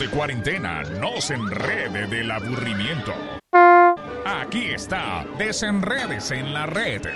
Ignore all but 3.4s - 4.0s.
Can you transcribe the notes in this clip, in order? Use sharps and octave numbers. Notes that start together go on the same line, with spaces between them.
F4